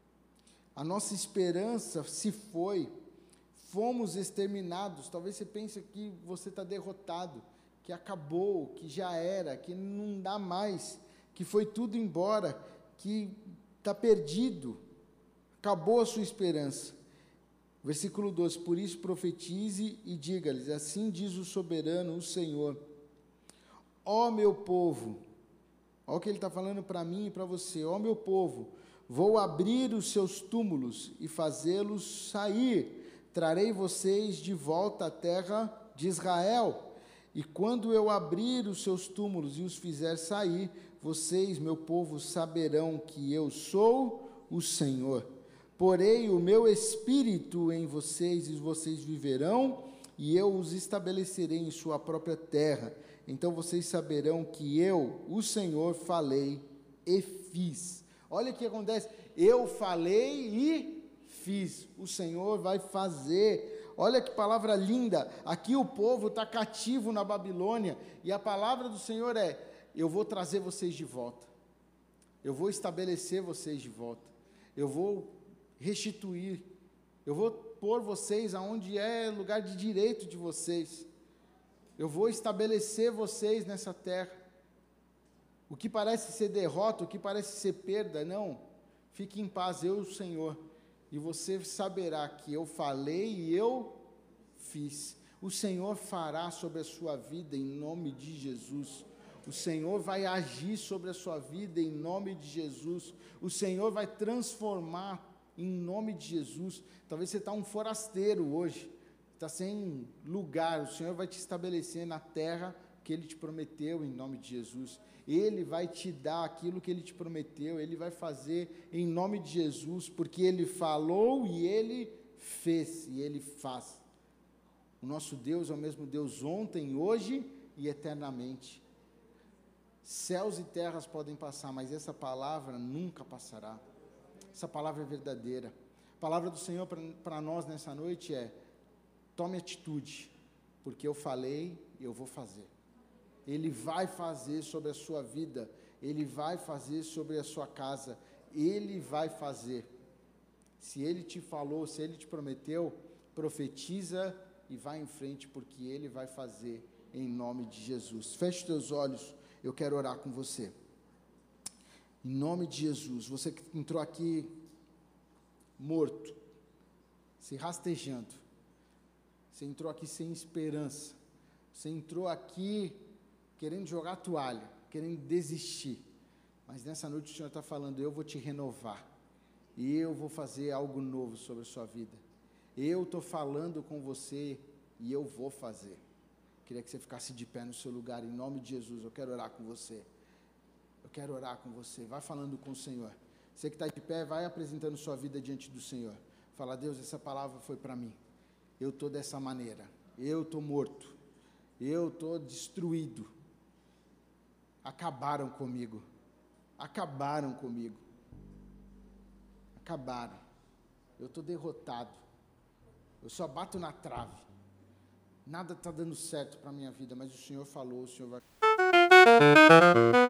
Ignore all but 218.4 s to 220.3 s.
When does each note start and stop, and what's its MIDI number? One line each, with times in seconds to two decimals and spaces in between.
218.62 218.73 69
218.78 218.91 66
218.93 219.04 65
219.11 219.21 66
219.25 219.39 58
219.40 219.55 50
219.55 219.65 63
219.69 219.79 52
219.80 219.91 53
219.94 220.11 46
220.13 220.25 59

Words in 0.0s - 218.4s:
a nossa esperança se foi, fomos exterminados. Talvez você pense que você está derrotado, que acabou, que já era, que não dá mais, que foi tudo embora, que está perdido, acabou a sua esperança. Versículo 12: Por isso profetize e diga-lhes: Assim diz o soberano, o Senhor, ó meu povo, ó o que ele está falando para mim e para você, ó meu povo, Vou abrir os seus túmulos e fazê-los sair. Trarei vocês de volta à terra de Israel. E quando eu abrir os seus túmulos e os fizer sair, vocês, meu povo, saberão que eu sou o Senhor. Porei o meu espírito em vocês e vocês viverão, e eu os estabelecerei em sua própria terra. Então vocês saberão que eu, o Senhor, falei e fiz. Olha o que acontece. Eu falei e fiz. O Senhor vai fazer. Olha que palavra linda. Aqui o povo está cativo na Babilônia e a palavra do Senhor é: Eu vou trazer vocês de volta. Eu vou estabelecer vocês de volta. Eu vou restituir. Eu vou pôr vocês aonde é lugar de direito de vocês. Eu vou estabelecer vocês nessa terra. O que parece ser derrota, o que parece ser perda, não. Fique em paz, eu, Senhor, e você saberá que eu falei e eu fiz. O Senhor fará sobre a sua vida em nome de Jesus. O Senhor vai agir sobre a sua vida em nome de Jesus. O Senhor vai transformar em nome de Jesus. Talvez você está um forasteiro hoje, está sem lugar. O Senhor vai te estabelecer na terra que Ele te prometeu em nome de Jesus. Ele vai te dar aquilo que Ele te prometeu, Ele vai fazer em nome de Jesus, porque Ele falou e Ele fez e Ele faz. O nosso Deus é o mesmo Deus ontem, hoje e eternamente. Céus e terras podem passar, mas essa palavra nunca passará. Essa palavra é verdadeira. A palavra do Senhor para nós nessa noite é: tome atitude, porque eu falei e eu vou fazer. Ele vai fazer sobre a sua vida, Ele vai fazer sobre a sua casa, Ele vai fazer. Se Ele te falou, se Ele te prometeu, profetiza e vai em frente, porque Ele vai fazer em nome de Jesus. Feche teus olhos, eu quero orar com você. Em nome de Jesus, você que entrou aqui morto, se rastejando, você entrou aqui sem esperança, você entrou aqui querendo jogar a toalha, querendo desistir. Mas nessa noite o Senhor está falando: eu vou te renovar, e eu vou fazer algo novo sobre a sua vida. Eu estou falando com você e eu vou fazer. Queria que você ficasse de pé no seu lugar, em nome de Jesus. Eu quero orar com você. Eu quero orar com você. Vai falando com o Senhor. Você que está de pé, vai apresentando sua vida diante do Senhor. Fala, Deus, essa palavra foi para mim. Eu estou dessa maneira. Eu estou morto. Eu estou destruído acabaram comigo. Acabaram comigo. Acabaram. Eu estou derrotado. Eu só bato na trave. Nada está dando certo para a minha vida, mas o Senhor falou, o Senhor vai